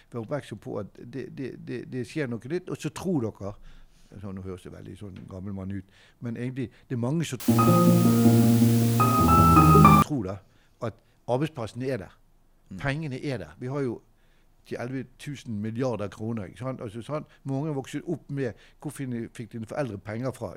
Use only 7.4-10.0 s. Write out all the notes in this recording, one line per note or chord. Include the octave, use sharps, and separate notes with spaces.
A#2
D#6
F3
A#2
A#3
A#2
A#2
A#2
A#3
C3 D#6
E2
E6
E2
D#3 D#6
G#3
D6